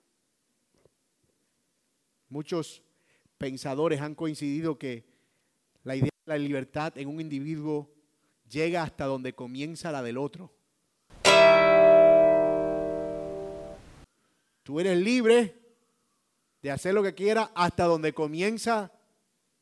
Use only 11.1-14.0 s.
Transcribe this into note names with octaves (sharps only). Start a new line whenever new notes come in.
D#3 G3 E4 E5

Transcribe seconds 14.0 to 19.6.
Tú eres libre de hacer lo que quieras hasta donde comienza